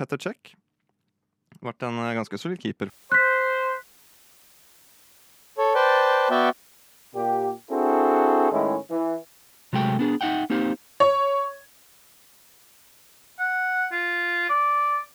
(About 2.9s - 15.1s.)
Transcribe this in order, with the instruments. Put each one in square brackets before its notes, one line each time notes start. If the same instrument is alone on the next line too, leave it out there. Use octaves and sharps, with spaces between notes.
[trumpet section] C5 [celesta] F#6 B6
[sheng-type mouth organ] A4 C#5
B4 C5 D5 G5 A5
B3 F#4 D5 E5 G5
[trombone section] A#2 G4
C4 D4 E4 F#4 G#4 A4
A2 D#3 G#3 C#4 E4 G#4
E3
[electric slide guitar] C3 F#3 G#3 A3 G5
B3 D4 G#4
D#4 E5 F#5 G5
A#3 C4 D#4 G4 C5 F5
[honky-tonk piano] C#5
[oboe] F#5
F4
D5